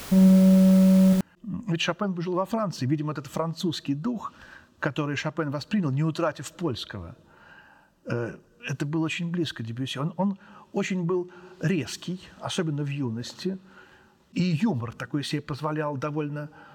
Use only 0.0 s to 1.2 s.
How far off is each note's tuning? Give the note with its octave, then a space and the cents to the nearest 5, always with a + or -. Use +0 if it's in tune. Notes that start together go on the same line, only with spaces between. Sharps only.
F#3 +35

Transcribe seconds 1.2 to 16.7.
Ведь Шопен жил во Франции. Видимо, этот французский дух, который Шопен воспринял, не утратив польского, э, это было очень близко Дебюсси. Он, он очень был резкий, особенно в юности, и юмор такой себе позволял довольно